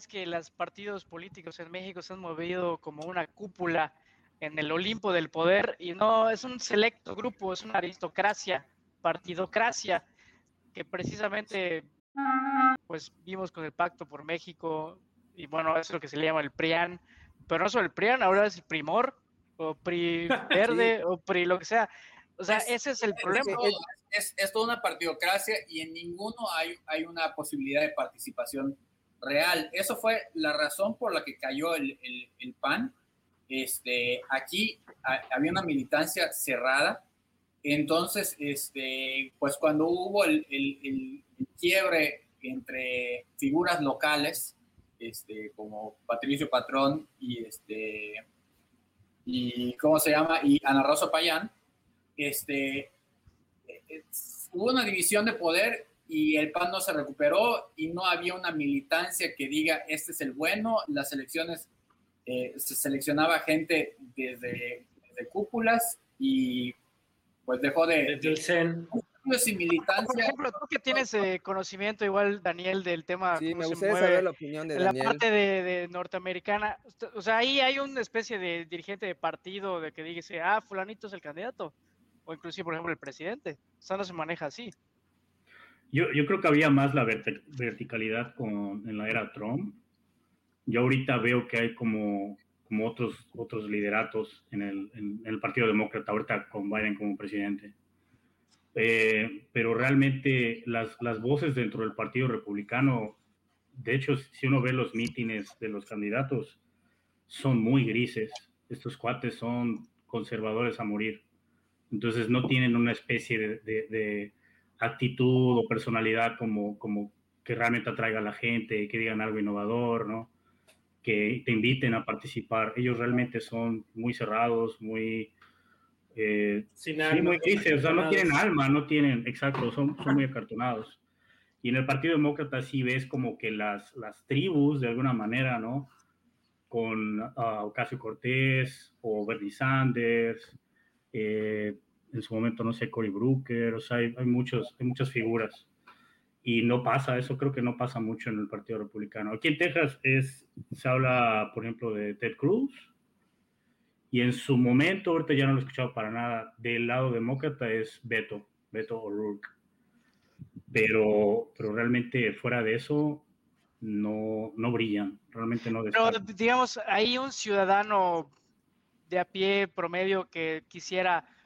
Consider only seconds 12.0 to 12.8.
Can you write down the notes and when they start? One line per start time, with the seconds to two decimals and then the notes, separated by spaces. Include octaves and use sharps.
12.17 C#4
12.26 C4
12.44 C#4
12.56 C4